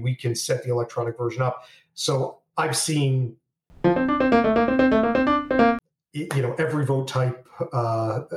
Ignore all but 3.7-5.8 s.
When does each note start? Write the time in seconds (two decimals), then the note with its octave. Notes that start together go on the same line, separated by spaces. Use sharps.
3.84 F3
3.96 C4
4.08 D4
4.20 C4
4.32 A#3
4.44 A3
4.56 A#3
4.68 C4
4.79 C4
4.91 A3
5.03 A#3
5.15 C4
5.27 D4
5.51 C4
5.59 A#3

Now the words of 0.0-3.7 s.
We can set the electronic version up. So I've seen,